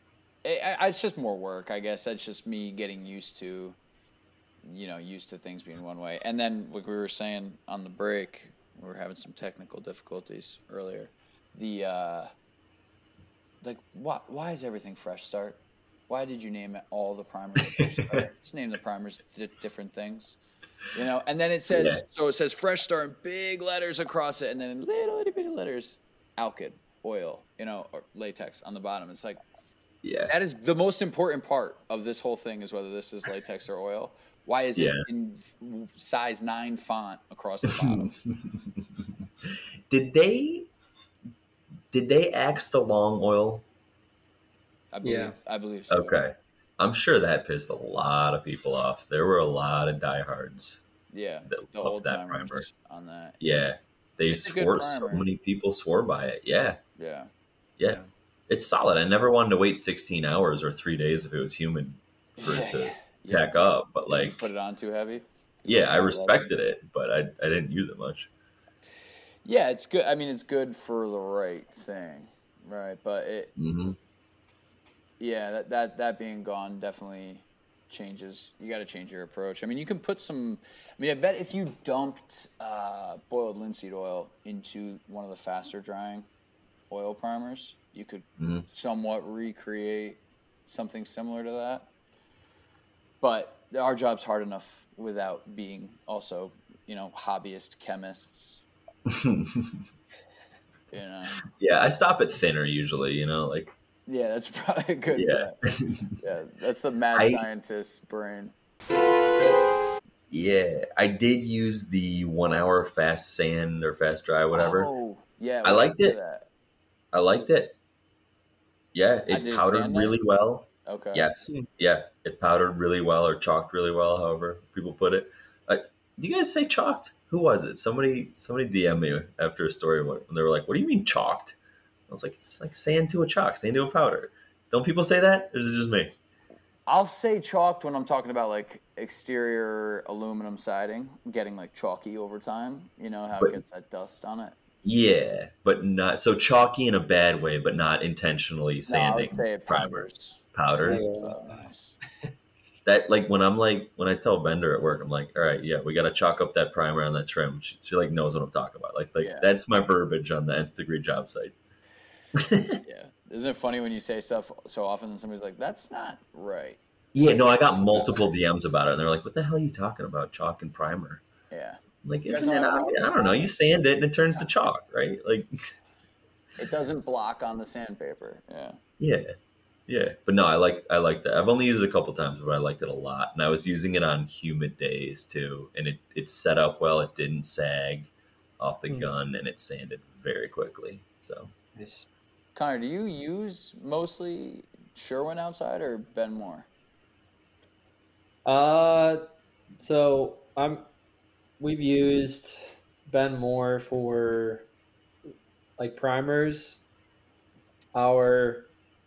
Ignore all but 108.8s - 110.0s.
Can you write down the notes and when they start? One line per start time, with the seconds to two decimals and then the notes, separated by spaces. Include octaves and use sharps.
108.90 F4 F#4 A4 B4
109.40 G#4 C5 G5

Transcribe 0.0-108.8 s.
it, I- it's just more work, I guess. That's just me getting used to, you know, used to things being one way. And then, like we were saying on the break, we were having some technical difficulties earlier. The uh, like, why why is everything fresh start? Why did you name it all the primers? Just name the primers di- different things. You know, and then it says Yeah. so it says fresh start in big letters across it, and then little itty bitty letters, alkyd, oil, you know, or latex on the bottom. It's like Yeah. that is the most important part of this whole thing is whether this is latex or oil. Why is it in size nine font across the bottom? did they did they axe the long oil? I believe. Yeah. I believe so. Okay. I'm sure that pissed a lot of people off. There were a lot of diehards Yeah. that The loved old that primer. on that. Yeah. They It's swore so many people swore by it. Yeah. Yeah. Yeah. It's solid. I never wanted to wait 16 hours or 3 days if it was humid for Yeah, it to yeah, tack up, but like put it on too heavy. yeah, I respected it, but I I didn't use it much. Yeah, it's good. I mean, it's good for the right thing, right? But it, hmm yeah, that that that being gone definitely changes. You got to change your approach. I mean, you can put some. I mean, I bet if you dumped uh, boiled linseed oil into one of the faster drying oil primers, you could Mhm. somewhat recreate something similar to that. But our job's hard enough without being also, you know, hobbyist chemists. You know. yeah, I stop at thinner usually, you know, like Yeah, that's probably a good. yeah. Yeah, that's the mad I- scientist brain.